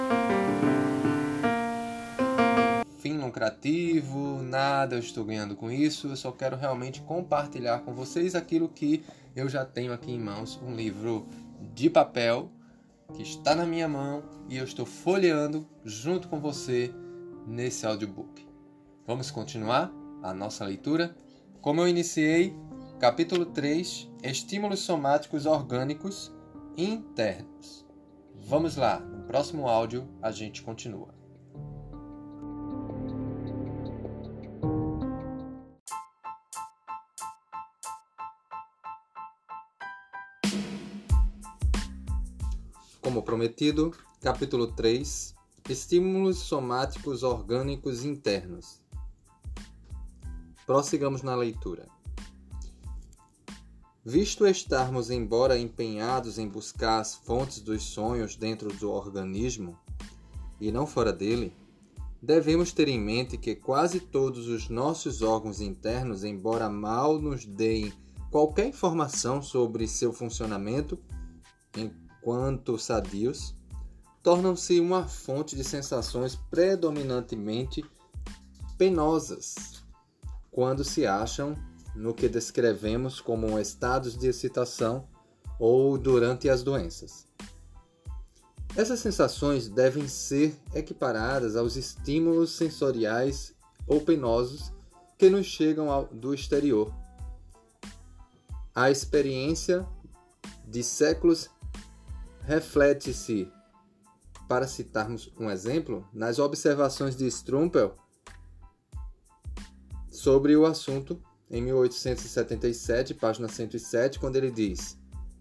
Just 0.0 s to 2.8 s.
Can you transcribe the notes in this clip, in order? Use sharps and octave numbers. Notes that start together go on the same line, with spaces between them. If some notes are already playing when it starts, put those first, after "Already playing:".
Already playing: C4
A#3
G3
D3
D3
C3
D3
A#3
C4
A#3
A#3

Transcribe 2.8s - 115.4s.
fim lucrativo, nada eu estou ganhando com isso, eu só quero realmente compartilhar com vocês aquilo que eu já tenho aqui em mãos, um livro de papel que está na minha mão e eu estou folheando junto com você nesse audiobook. Vamos continuar a nossa leitura? Como eu iniciei, capítulo 3, estímulos somáticos orgânicos internos. Vamos lá, no próximo áudio a gente continua. Prometido, capítulo 3 Estímulos somáticos orgânicos internos. Prossigamos na leitura. Visto estarmos, embora empenhados em buscar as fontes dos sonhos dentro do organismo e não fora dele, devemos ter em mente que quase todos os nossos órgãos internos, embora mal nos deem qualquer informação sobre seu funcionamento, quanto sadios, tornam-se uma fonte de sensações predominantemente penosas quando se acham no que descrevemos como estados de excitação ou durante as doenças. Essas sensações devem ser equiparadas aos estímulos sensoriais ou penosos que nos chegam ao, do exterior. A experiência de séculos reflete-se, para citarmos um exemplo, nas observações de Strumpel sobre o assunto em 1877, página 107, quando ele diz: